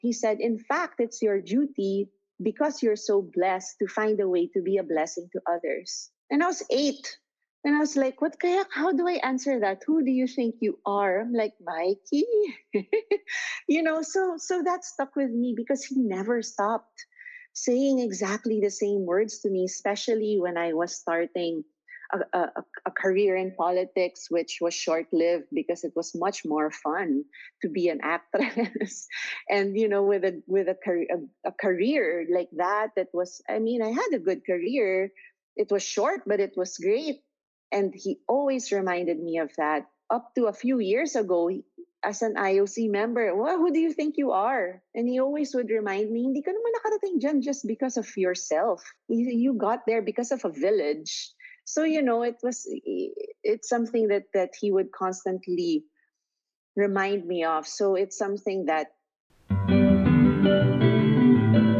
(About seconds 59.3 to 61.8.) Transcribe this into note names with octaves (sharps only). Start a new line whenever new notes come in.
G2
G3 B3 G4 D5
E2
D3 B3
G3
D4 G4 D5
B2
A3 E4 G4
D3
B3 G4
A2
A3 E4 B4 D5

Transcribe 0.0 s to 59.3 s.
He said, in fact, it's your duty because you're so blessed to find a way to be a blessing to others. And I was eight. And I was like, what kaya, how do I answer that? Who do you think you are? I'm like, Mikey. you know, so so that stuck with me because he never stopped saying exactly the same words to me, especially when I was starting a, a, a career in politics, which was short lived because it was much more fun to be an actress. and, you know, with a, with a, a, a career like that, that was, I mean, I had a good career. It was short, but it was great and he always reminded me of that. Up to a few years ago, as an IOC member, well, who do you think you are? And he always would remind me, hindi ka naman nakarating dyan just because of yourself. You got there because of a village. So, you know, it was, it's something that, that he would constantly remind me of. So it's something that,